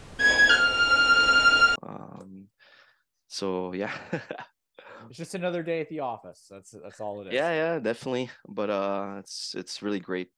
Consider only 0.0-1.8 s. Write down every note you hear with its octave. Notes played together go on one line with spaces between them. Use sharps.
G#6
F6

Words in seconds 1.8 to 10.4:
um, so yeah. It's just another day at the office. That's that's all it is. Yeah yeah definitely. But uh it's it's really great